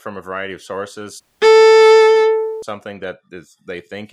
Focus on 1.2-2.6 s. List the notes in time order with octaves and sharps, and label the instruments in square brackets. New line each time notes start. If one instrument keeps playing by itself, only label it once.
[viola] A4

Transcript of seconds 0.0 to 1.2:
from a variety of sources